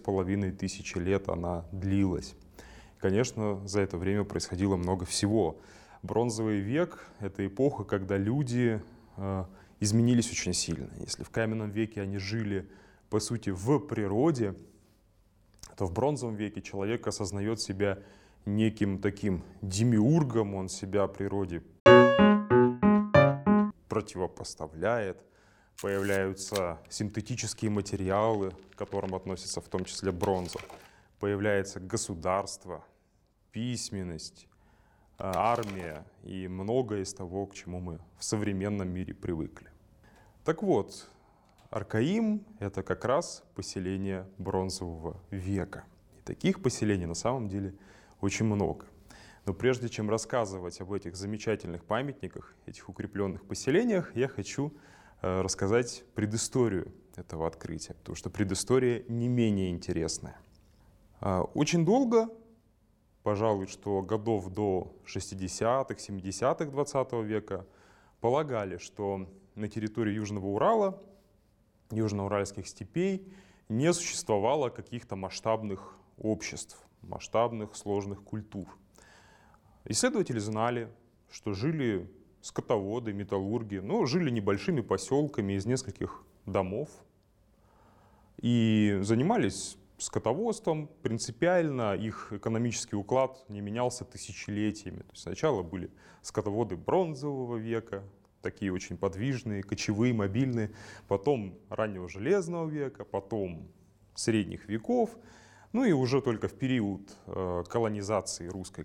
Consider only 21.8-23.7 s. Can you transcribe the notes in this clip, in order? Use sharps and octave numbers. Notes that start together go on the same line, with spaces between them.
B2 C#5
G#3
B2
G#3
C#3 D5
G#3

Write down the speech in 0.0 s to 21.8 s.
половиной тысячи лет она длилась. Конечно, за это время происходило много всего. Бронзовый век— это эпоха, когда люди э, изменились очень сильно. Если в каменном веке они жили, по сути, в природе, то в бронзовом веке человек осознает себя неким таким демиургом, он себя природе